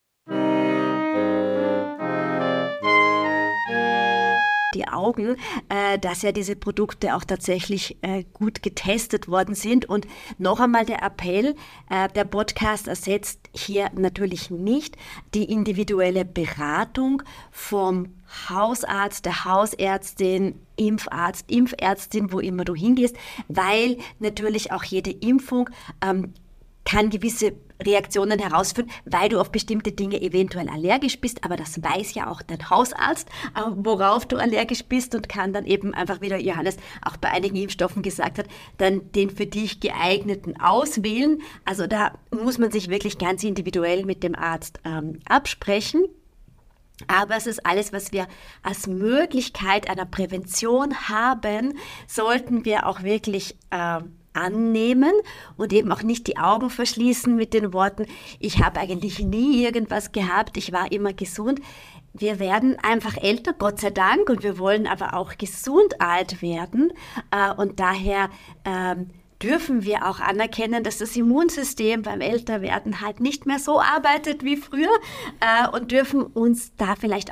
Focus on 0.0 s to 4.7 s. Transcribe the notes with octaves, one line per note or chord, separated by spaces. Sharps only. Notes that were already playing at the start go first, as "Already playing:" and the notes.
C3 D#3 G3 D#4
G#2 G3 C4
D4
C3 F3 G#3 C4 D#4
D5
G#2 D#3 G#3 C6
A#5
A#2 G3 A#3 G#5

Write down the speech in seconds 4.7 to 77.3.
die Augen, äh, dass ja diese Produkte auch tatsächlich äh, gut getestet worden sind. Und noch einmal der Appell, äh, der Podcast ersetzt hier natürlich nicht die individuelle Beratung vom Hausarzt, der Hausärztin, Impfarzt, Impfärztin, wo immer du hingehst, weil natürlich auch jede Impfung ähm, kann gewisse Reaktionen herausführen, weil du auf bestimmte Dinge eventuell allergisch bist, aber das weiß ja auch dein Hausarzt, äh, worauf du allergisch bist und kann dann eben einfach, wie der Johannes auch bei einigen Impfstoffen gesagt hat, dann den für dich geeigneten auswählen. Also da muss man sich wirklich ganz individuell mit dem Arzt ähm, absprechen. Aber es ist alles, was wir als Möglichkeit einer Prävention haben, sollten wir auch wirklich äh, annehmen und eben auch nicht die Augen verschließen mit den Worten, ich habe eigentlich nie irgendwas gehabt, ich war immer gesund. Wir werden einfach älter, Gott sei Dank, und wir wollen aber auch gesund alt werden. Äh, und daher ähm, dürfen wir auch anerkennen, dass das Immunsystem beim Älterwerden halt nicht mehr so arbeitet wie früher äh, und dürfen uns da vielleicht